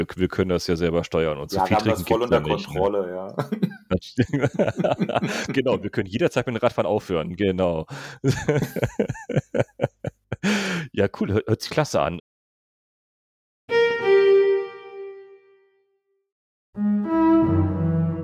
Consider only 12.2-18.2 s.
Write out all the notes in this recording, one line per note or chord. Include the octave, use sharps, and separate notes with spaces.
A#4
G4
G#3
E4
F#2 D#3
E3